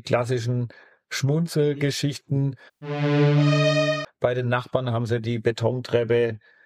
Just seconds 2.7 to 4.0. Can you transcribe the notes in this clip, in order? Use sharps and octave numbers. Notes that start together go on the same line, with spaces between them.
D3
D#5